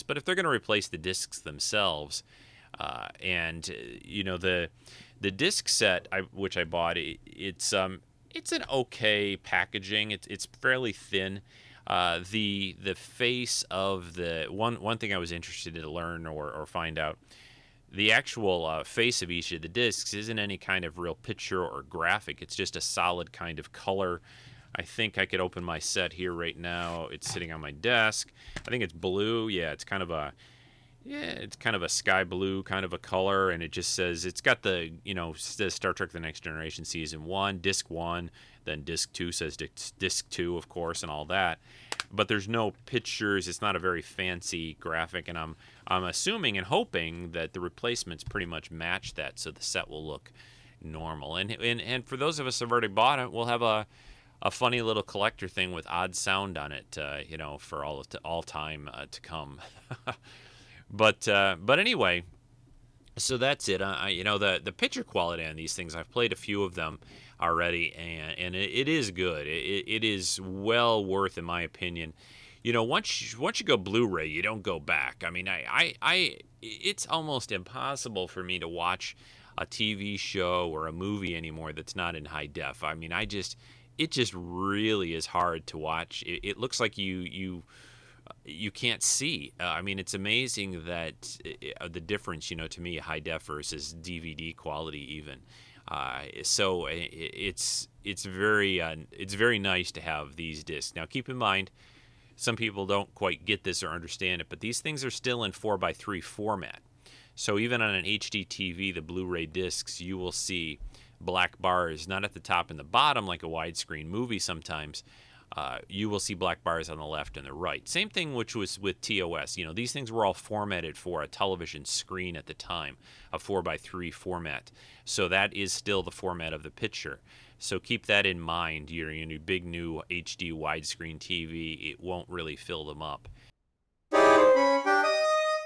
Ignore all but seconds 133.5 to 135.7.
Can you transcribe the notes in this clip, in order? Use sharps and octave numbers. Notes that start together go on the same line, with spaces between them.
D#4 E4 G4 G#4 C#5 D5
C5
C#4 B5
D4 G4 G5
D#5 D#6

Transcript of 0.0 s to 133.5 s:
But if they're going to replace the discs themselves uh, and uh, you know the the disc set, I, which I bought, it, it's um, it's an okay packaging. It's it's fairly thin. Uh, the the face of the one one thing I was interested to learn or, or find out the actual uh, face of each of the discs isn't any kind of real picture or graphic. It's just a solid kind of color. I think I could open my set here right now. It's sitting on my desk. I think it's blue. Yeah, it's kind of a yeah, it's kind of a sky blue kind of a color, and it just says it's got the you know says Star Trek: The Next Generation season one, disc one, then disc two says disc, two, of course, and all that. But there's no pictures. It's not a very fancy graphic, and I'm I'm assuming and hoping that the replacements pretty much match that, so the set will look normal. And and and for those of us who've already bought it, we'll have a a funny little collector thing with odd sound on it, uh, you know, for all all time uh, to come. But uh, but anyway, so that's it. I, you know the the picture quality on these things. I've played a few of them already, and and it, it is good. It, it is well worth, in my opinion. You know, once you, once you go Blu-ray, you don't go back. I mean, I, I, I it's almost impossible for me to watch a TV show or a movie anymore that's not in high def. I mean, I just it just really is hard to watch. It, it looks like you you you can't see. Uh, I mean, it's amazing that uh, the difference, you know, to me, high def versus DVD quality, even. Uh, so it's it's very uh, it's very nice to have these discs. Now, keep in mind, some people don't quite get this or understand it, but these things are still in four x three format. So even on an HD TV, the Blu-ray discs, you will see black bars, not at the top and the bottom like a widescreen movie sometimes. Uh, you will see black bars on the left and the right. Same thing, which was with TOS. You know, these things were all formatted for a television screen at the time, a 4x3 format. So that is still the format of the picture. So keep that in mind. Your, your big new HD widescreen TV, it won't really fill them up.